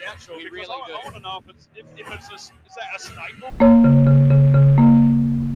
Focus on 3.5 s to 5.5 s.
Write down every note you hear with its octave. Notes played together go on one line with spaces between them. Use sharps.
A#3 C#5
C#3
C#3
C#3
C#3
A#3